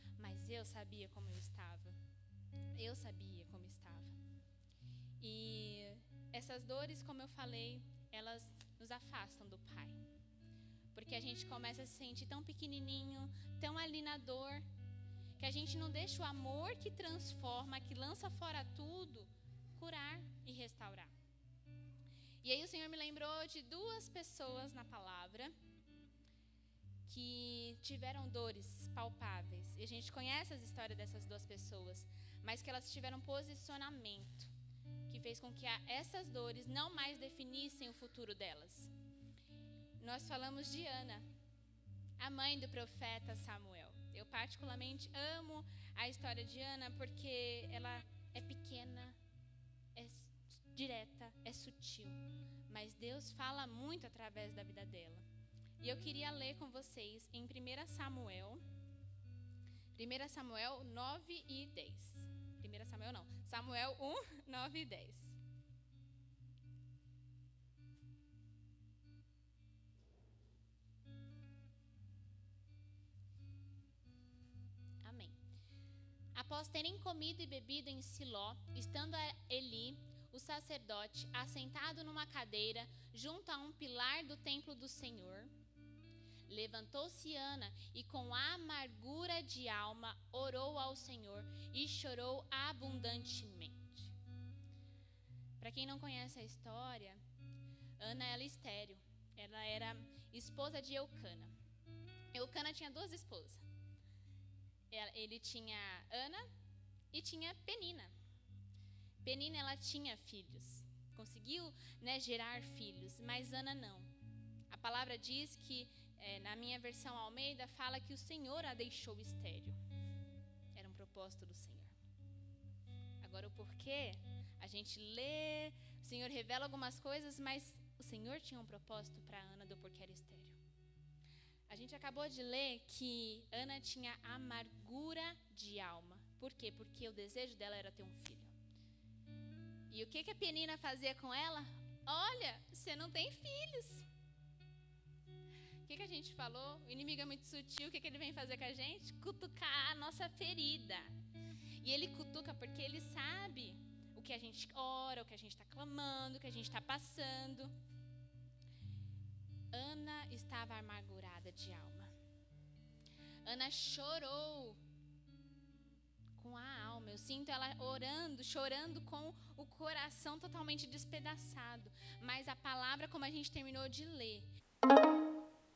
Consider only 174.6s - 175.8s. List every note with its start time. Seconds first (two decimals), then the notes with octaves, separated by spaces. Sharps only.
174.83 C4
174.90 C#4
174.97 D#5
175.03 D#4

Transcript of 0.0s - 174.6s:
Mas eu sabia como eu estava. Eu sabia como estava. E essas dores, como eu falei, elas nos afastam do Pai. Porque a gente começa a se sentir tão pequenininho, tão ali na dor, que a gente não deixa o amor que transforma, que lança fora tudo, curar e restaurar. E aí o Senhor me lembrou de duas pessoas na palavra que tiveram dores palpáveis. E a gente conhece as histórias dessas duas pessoas, mas que elas tiveram posicionamento que fez com que essas dores não mais definissem o futuro delas. Nós falamos de Ana, a mãe do profeta Samuel. Eu particularmente amo a história de Ana porque ela é pequena, é direta, é sutil, mas Deus fala muito através da vida dela. E eu queria ler com vocês em 1 Samuel, 1 Samuel 9 e 10. 1 Samuel não. Samuel 1, 9 e 10. Amém. Após terem comido e bebido em Siló, estando Eli, o sacerdote, assentado numa cadeira junto a um pilar do templo do Senhor, Levantou-se Ana e, com amargura de alma, orou ao Senhor e chorou abundantemente. Para quem não conhece a história, Ana era estéreo. Ela era esposa de Eucana. Eucana tinha duas esposas. Ele tinha Ana e tinha Penina. Penina ela tinha filhos, conseguiu né, gerar filhos, mas Ana não. A palavra diz que é, na minha versão Almeida, fala que o Senhor a deixou estéreo. Era um propósito do Senhor. Agora, o porquê, a gente lê, o Senhor revela algumas coisas, mas o Senhor tinha um propósito para Ana do porquê era estéreo. A gente acabou de ler que Ana tinha amargura de alma. Por quê? Porque o desejo dela era ter um filho. E o que, que a Penina fazia com ela? Olha, você não tem filhos que, que a gente falou? O inimigo é muito sutil. O que, que ele vem fazer com a gente? Cutucar a nossa ferida. E ele cutuca porque ele sabe o que a gente ora, o que a gente está clamando, o que a gente está passando. Ana estava amargurada de alma. Ana chorou com a alma. Eu sinto ela orando, chorando com o coração totalmente despedaçado. Mas a palavra, como a gente terminou de ler,